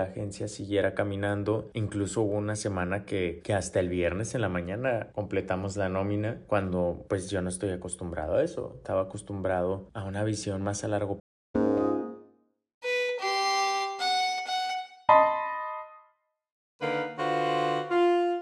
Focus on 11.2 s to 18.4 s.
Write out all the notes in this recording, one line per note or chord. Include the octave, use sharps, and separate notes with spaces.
G#2 A#3 C#4
F4 D#5
B4
G4 C6
F#5
F#5
D#5 A5 B5 C6
D3 D#3 A#3 B4
D3 F4 F#4 B4 C5
F4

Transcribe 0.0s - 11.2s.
agencia siguiera caminando. Incluso hubo una semana que, que hasta el viernes en la mañana completamos la nómina cuando pues yo no estoy acostumbrado a eso. Estaba acostumbrado a una visión más a largo